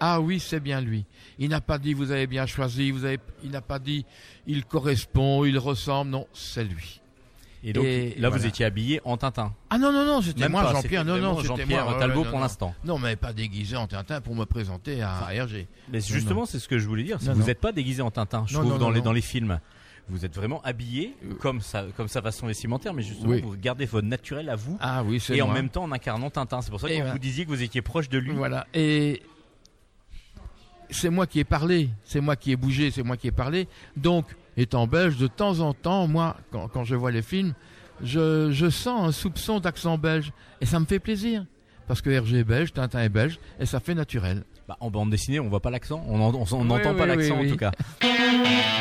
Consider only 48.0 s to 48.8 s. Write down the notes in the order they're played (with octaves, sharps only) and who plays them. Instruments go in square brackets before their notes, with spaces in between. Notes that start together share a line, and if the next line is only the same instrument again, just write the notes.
[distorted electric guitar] A#3 [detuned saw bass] B3
[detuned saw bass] B3
[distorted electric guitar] A2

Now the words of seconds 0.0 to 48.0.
Ah oui, c'est bien lui. Il n'a pas dit vous avez bien choisi, vous avez, il n'a pas dit il correspond, il ressemble. Non, c'est lui. Et donc Et là, vous étiez habillé en Tintin. Ah non, non, non, c'était moi, Jean-Pierre. Non, non, c'était Jean-Pierre moi. Talbot pour l'instant. Non, mais pas déguisé en Tintin pour me présenter à RG. Mais Non, justement, c'est ce que je voulais dire. c'est Non, que vous n'êtes pas déguisé en Tintin. Je Non, trouve dans les dans les films. Vous êtes vraiment habillé Euh. comme sa comme sa façon vestimentaire, mais justement Oui. vous gardez votre naturel à vous. Ah oui, c'est et en même temps en incarnant Tintin. C'est pour ça que voilà. vous disiez que vous étiez proche de lui. Voilà. Et c'est moi qui ai parlé, c'est moi qui ai bougé, c'est moi qui ai parlé. Donc, étant belge, de temps en temps, moi, quand, quand je vois les films, je, je sens un soupçon d'accent belge. Et ça me fait plaisir. Parce que Hergé est belge, Tintin est belge, et ça fait naturel. Bah, en bande dessinée, on voit pas l'accent. On Oui, n'entend pas oui, l'accent en tout cas.